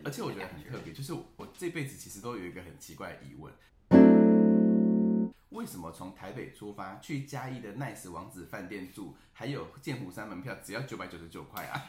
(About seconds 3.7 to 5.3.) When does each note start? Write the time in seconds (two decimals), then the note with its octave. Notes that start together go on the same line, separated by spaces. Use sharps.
3.91 F#3 A3 C4 D4 E4